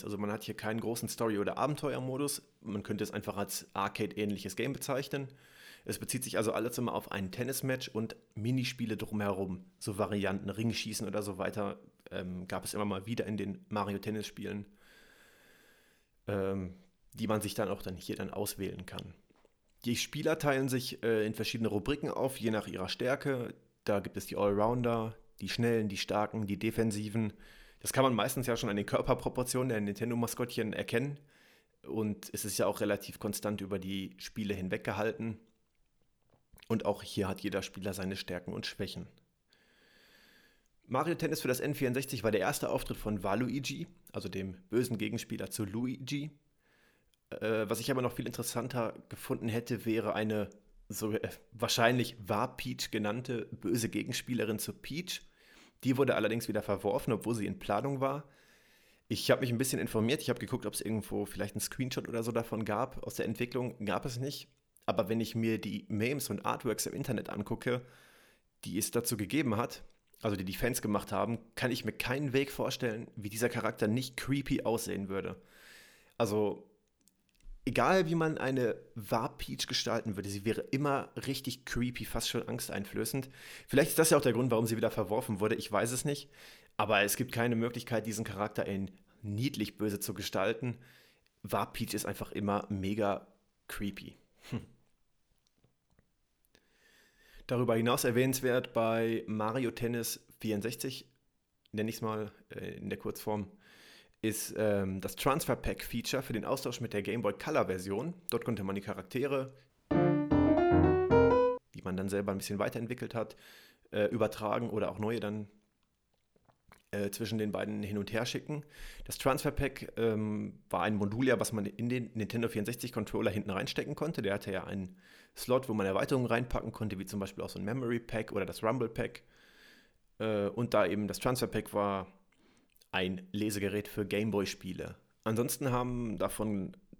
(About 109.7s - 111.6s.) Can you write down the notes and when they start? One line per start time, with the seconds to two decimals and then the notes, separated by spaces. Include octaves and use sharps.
109.91 D3 F3 D4
110.31 F1 D4
110.47 D#4
110.57 F4
110.71 F2 D#3
110.83 F#4
111.10 F1 A#4
111.30 B4